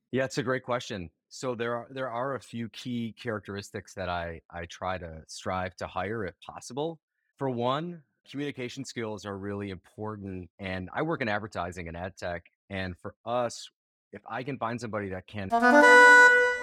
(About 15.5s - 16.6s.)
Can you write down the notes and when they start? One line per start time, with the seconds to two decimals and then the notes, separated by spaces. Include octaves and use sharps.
15.51 A#3
15.62 B3
15.72 D4
15.82 B4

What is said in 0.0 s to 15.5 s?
Yeah, it's a great question. So there are there are a few key characteristics that I I try to strive to hire if possible. For one, communication skills are really important and I work in advertising and ad tech and for us if I can find somebody that can